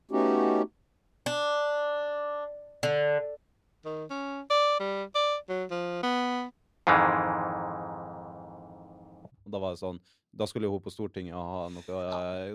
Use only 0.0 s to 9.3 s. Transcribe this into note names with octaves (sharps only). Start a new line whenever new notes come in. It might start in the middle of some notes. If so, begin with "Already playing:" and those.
A3 B3 C#4 D#4 F#4 G4
D4
D3
D#3
C#4
D5
G3
D5
F#3
F3
B3
F2 G#2 D#3 E3 G#3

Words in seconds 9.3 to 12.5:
Og da var det sånn Da skulle hun på Stortinget og ha noe ja.